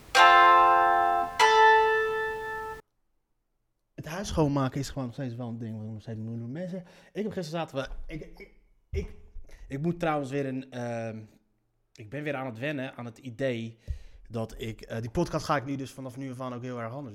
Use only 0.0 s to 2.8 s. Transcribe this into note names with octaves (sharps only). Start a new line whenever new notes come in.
C4 F4 A4
A4 B5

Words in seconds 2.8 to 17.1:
het huis schoonmaken is gewoon nog steeds wel een ding. waar nog steeds miljoenen mensen. Ik heb gisteren zaten we. Ik, ik, ik, ik moet trouwens weer een. ehm, ik ben weer aan het wennen aan het idee dat ik. eh, die podcast ga ik nu dus vanaf nu af aan ook heel erg anders